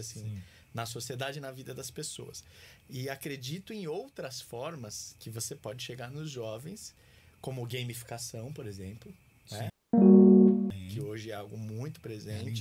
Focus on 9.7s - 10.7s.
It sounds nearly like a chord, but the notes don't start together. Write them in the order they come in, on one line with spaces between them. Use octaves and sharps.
A#3 G3 F#4